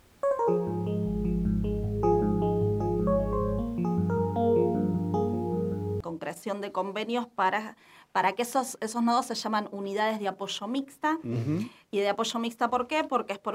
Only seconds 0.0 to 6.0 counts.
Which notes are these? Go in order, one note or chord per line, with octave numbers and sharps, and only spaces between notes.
C#5
C5
A#4
F3 G#4
G#2
G#3
G#1
F3
G#2
G#3
G#1
F3 G#4
G#2
G#3
G#1
F3 G#4
G#2
C#5
G#3
C5
G#1
A#3
F3
G#4
G2
A#4
G2
A#3
F3
G2
G2
A#3 G#4
F3
G2
G2